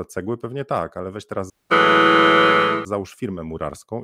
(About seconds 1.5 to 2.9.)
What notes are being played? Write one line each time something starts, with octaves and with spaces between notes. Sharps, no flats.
A2 E3 F#3 G#3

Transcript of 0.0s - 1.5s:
cegły, pewnie tak, ale weź teraz